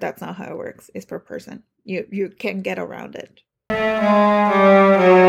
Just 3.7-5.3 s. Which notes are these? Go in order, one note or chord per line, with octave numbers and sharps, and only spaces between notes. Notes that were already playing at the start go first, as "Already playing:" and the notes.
Already playing: A3
G#3
G3
F#3